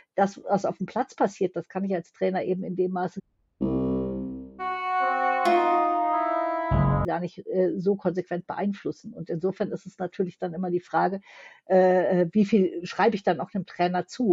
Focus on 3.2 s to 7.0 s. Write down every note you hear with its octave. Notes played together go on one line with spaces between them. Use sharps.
C2
F#4
C4
D#4 F4
E4
F#1 G#3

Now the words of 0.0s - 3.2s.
das, was auf dem Platz passiert, das kann ich als Trainer eben in dem Maße